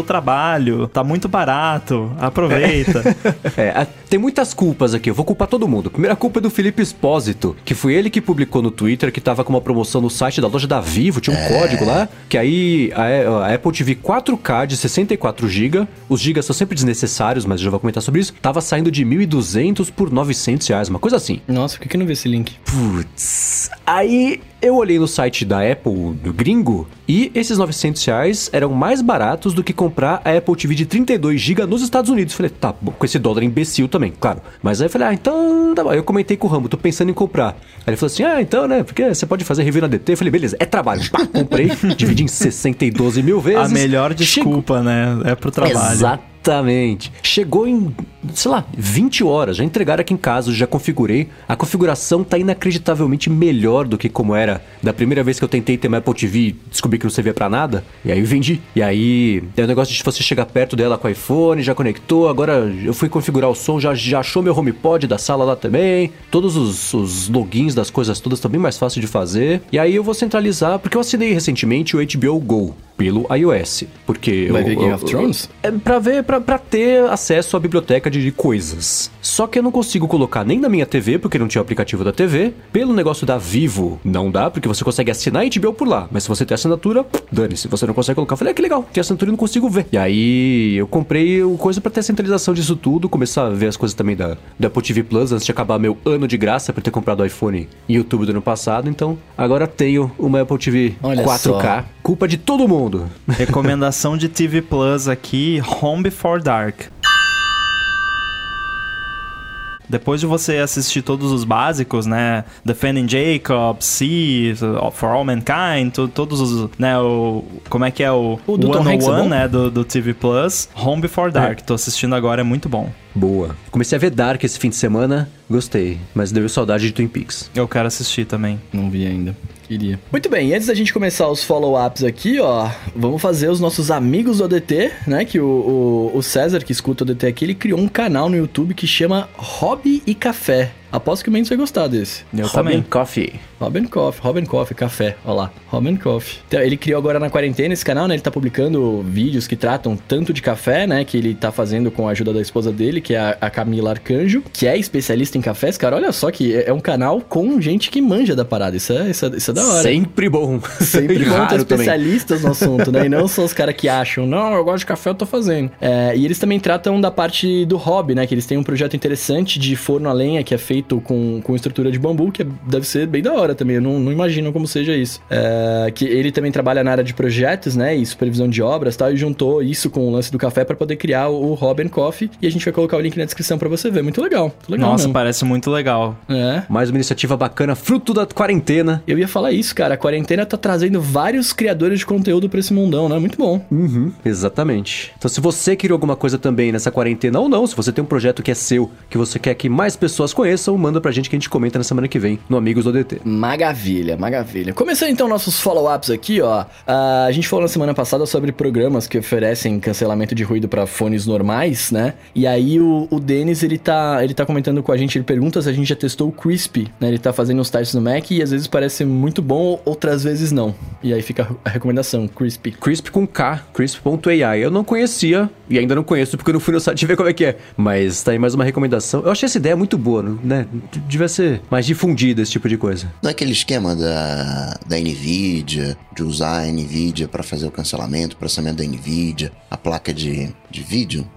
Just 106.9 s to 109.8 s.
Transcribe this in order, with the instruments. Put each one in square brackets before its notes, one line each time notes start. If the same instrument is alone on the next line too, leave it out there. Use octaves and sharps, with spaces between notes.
[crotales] D6 D#6 G6 A6 F#7